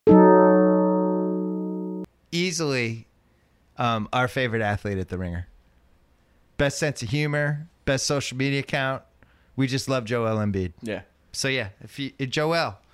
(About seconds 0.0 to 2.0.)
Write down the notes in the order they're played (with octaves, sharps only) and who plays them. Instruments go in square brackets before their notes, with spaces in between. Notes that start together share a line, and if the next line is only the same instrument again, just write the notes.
[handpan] F#3 D#4 A4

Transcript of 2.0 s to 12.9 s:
easily um, our favorite athlete at The Ringer. Best sense of humor, best social media account. We just love Joel Embiid. Yeah. So yeah, if you Joel,